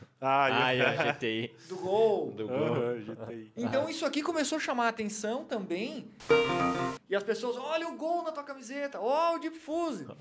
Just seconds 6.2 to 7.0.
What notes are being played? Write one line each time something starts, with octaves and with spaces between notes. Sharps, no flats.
F2 A#4
C3 F3
F2
C3 F3